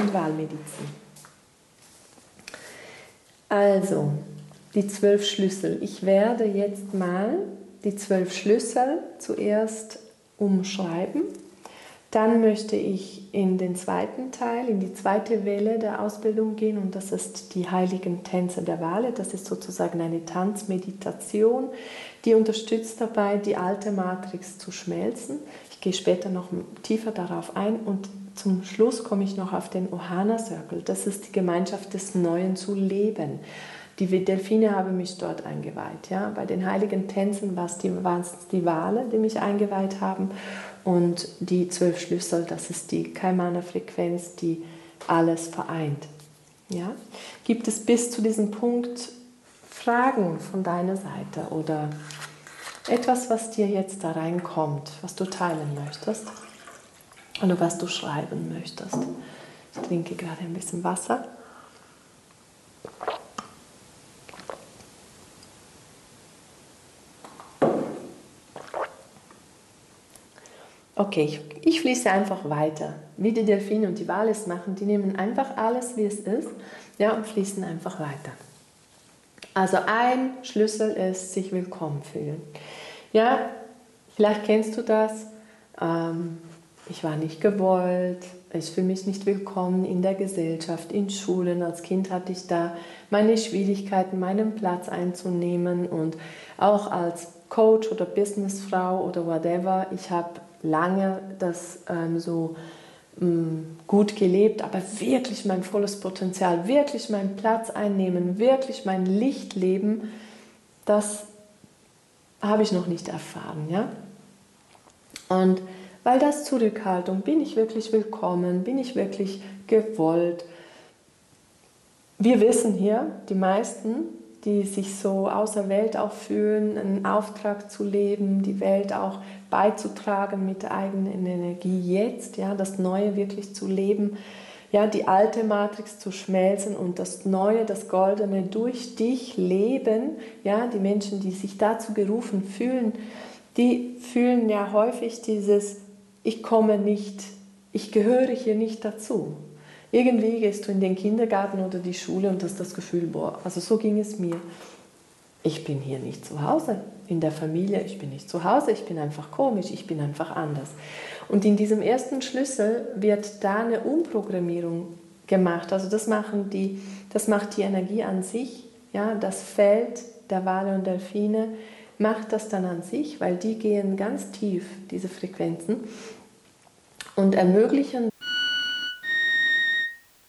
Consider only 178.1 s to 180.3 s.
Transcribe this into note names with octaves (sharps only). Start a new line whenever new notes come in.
F#6
A#6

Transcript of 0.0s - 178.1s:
und Wahlmedizin. Also, die zwölf Schlüssel. Ich werde jetzt mal die zwölf Schlüssel zuerst umschreiben. Dann möchte ich in den zweiten Teil, in die zweite Welle der Ausbildung gehen und das ist die heiligen Tänze der Wale. Das ist sozusagen eine Tanzmeditation, die unterstützt dabei, die alte Matrix zu schmelzen. Ich gehe später noch tiefer darauf ein und zum Schluss komme ich noch auf den Ohana Circle. Das ist die Gemeinschaft des Neuen zu leben. Die Delfine haben mich dort eingeweiht. Ja? Bei den heiligen Tänzen waren es die, die Wale, die mich eingeweiht haben. Und die zwölf Schlüssel, das ist die Kaimana-Frequenz, die alles vereint. Ja? Gibt es bis zu diesem Punkt Fragen von deiner Seite oder etwas, was dir jetzt da reinkommt, was du teilen möchtest oder was du schreiben möchtest? Ich trinke gerade ein bisschen Wasser. Okay, ich, ich fließe einfach weiter. Wie die Delfine und die Wale es machen, die nehmen einfach alles, wie es ist, ja, und fließen einfach weiter. Also ein Schlüssel ist, sich willkommen fühlen. Ja, vielleicht kennst du das. Ähm, ich war nicht gewollt, ich fühle mich nicht willkommen in der Gesellschaft, in Schulen. Als Kind hatte ich da meine Schwierigkeiten, meinen Platz einzunehmen und auch als Coach oder Businessfrau oder whatever. Ich habe lange das ähm, so ähm, gut gelebt, aber wirklich mein volles Potenzial, wirklich meinen Platz einnehmen, wirklich mein Licht leben, das habe ich noch nicht erfahren, ja. Und weil das Zurückhaltung, bin ich wirklich willkommen, bin ich wirklich gewollt. Wir wissen hier, die meisten, die sich so außer Welt auch fühlen, einen Auftrag zu leben, die Welt auch beizutragen mit der eigenen Energie jetzt, ja, das Neue wirklich zu leben, ja, die alte Matrix zu schmelzen und das Neue, das Goldene durch dich leben, ja, die Menschen, die sich dazu gerufen fühlen, die fühlen ja häufig dieses, ich komme nicht, ich gehöre hier nicht dazu. Irgendwie gehst du in den Kindergarten oder die Schule und hast das Gefühl, boah, also so ging es mir. Ich bin hier nicht zu Hause in der Familie, ich bin nicht zu Hause, ich bin einfach komisch, ich bin einfach anders. Und in diesem ersten Schlüssel wird da eine Umprogrammierung gemacht. Also das machen die, das macht die Energie an sich, ja, das Feld der Wale und Delfine macht das dann an sich, weil die gehen ganz tief, diese Frequenzen und ermöglichen,